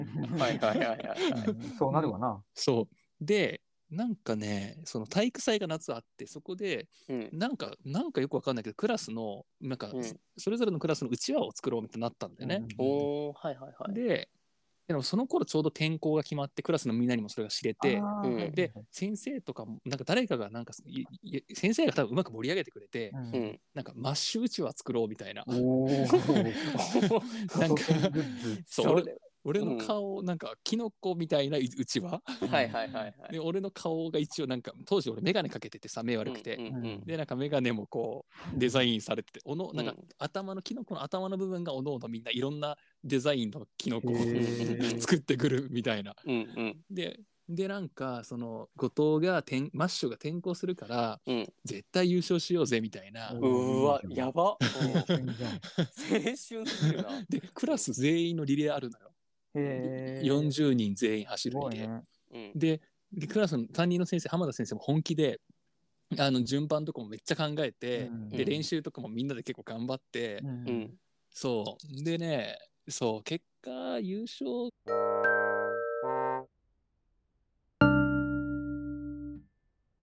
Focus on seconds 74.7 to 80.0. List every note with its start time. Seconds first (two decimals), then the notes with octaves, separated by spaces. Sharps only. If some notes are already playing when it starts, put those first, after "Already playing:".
74.88 G#2 A#4 D5 E6
75.24 G6
76.03 C3
77.81 C2 D4 F6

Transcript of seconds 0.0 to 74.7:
はいはいはいはいはい。そうなるわな。そうでなんかねその体育祭が夏あってそこでうん。なんかなんかよくわかんないけどクラスのなんか、うんそれぞれのクラスのうちわを作ろうみたいになったんだよね。おー、はいはいはい。ででもその頃ちょうど転校が決まってクラスのみんなにもそれが知れてあーうんはいで先生とかもなんか誰かがなんかいい先生が多分うまく盛り上げてくれて、うんうん。なんかマッシュうちわ作ろうみたいなおお。なんかグッズ。そう俺の顔、なんかキノコみたいなうちわはいはいはいはい。で俺の顔が一応なんか当時俺眼鏡かけててさ目悪くて、うんうんうんでなんか眼鏡もこうデザインされてておのなんかうん頭のキノコの頭の部分がおのおのみんないろんなデザインのキノコをへー作ってくるみたいな。うんうんででなんかその後藤が転マッシュが転校するからうん。絶対優勝しようぜみたいな。うわ、やば。青春すぎるな。でクラス全員のリレーあるのよ。へえ。40人全員走するリレー。ごいね。うん。ででクラスの担任の先生浜田先生も本気であの順番とかもめっちゃ考えて、うんでうん練習とかもみんなで結構頑張って、う。うんん。そうでねそう結果優勝